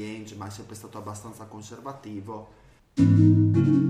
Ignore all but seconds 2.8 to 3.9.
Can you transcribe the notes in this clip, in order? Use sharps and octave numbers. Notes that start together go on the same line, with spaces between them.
G#2 E3 B3 C#4
D#4
C#3 F#3 A#3 E4
D#4
C#4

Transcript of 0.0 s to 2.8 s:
Ainge ma è sempre stato abbastanza conservativo